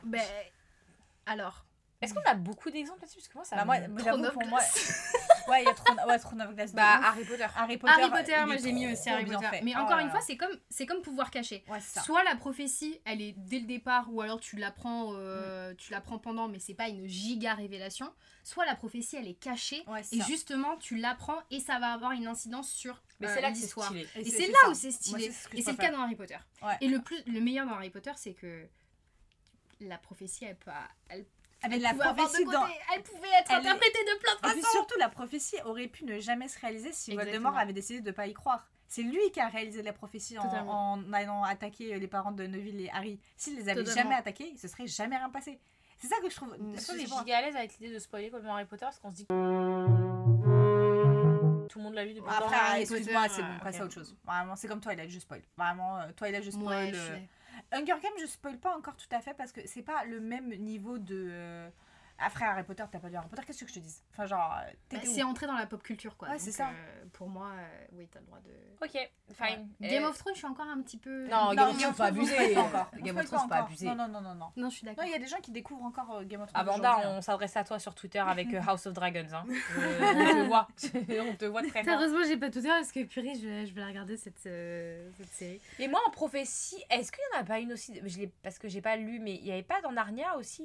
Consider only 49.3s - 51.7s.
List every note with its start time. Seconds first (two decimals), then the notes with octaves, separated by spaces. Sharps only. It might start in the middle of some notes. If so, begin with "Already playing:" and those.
Already playing: F#3
49.86 A#2
50.25 A#2
50.45 B2 G#3
51.03 C#3
51.22 D#3
51.42 D#3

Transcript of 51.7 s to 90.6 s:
tout le monde l'a lu depuis Après, longtemps. Harry excuse-moi, Potter, c'est bon, euh, passe ok. à autre chose. Vraiment, c'est comme Twilight, je spoil. Vraiment, euh, Twilight, je spoil. Je euh. Hunger Games, je spoil pas encore tout à fait parce que c'est pas le même niveau de. Après Harry Potter, t'as pas lu Harry Potter, qu'est-ce que je te dise? Enfin, genre, euh, Bah, c'est entré dans la pop culture, quoi. Ouais, c'est ça. euh, pour moi, euh, oui, t'as le droit de. Ok, fine. Game Euh, of Thrones, je suis encore un petit peu. Non, Non, Game of Thrones, pas encore. On Game of Thrones, pas abuser. Non, non, non, non, non. Non, je suis d'accord. Non, il y a des gens qui découvrent encore euh, Game of Thrones. Amanda, hein. on s'adresse à toi sur Twitter avec euh, House of Dragons. Hein. Euh, on te voit. on te voit très fort. Heureusement, j'ai pas tout heure parce que purée, je vais, je vais la regarder cette, euh, cette série. Et moi, en prophétie, est-ce qu'il y en a pas une aussi? Je l'ai- Parce que j'ai pas lu, mais il y avait pas dans Narnia aussi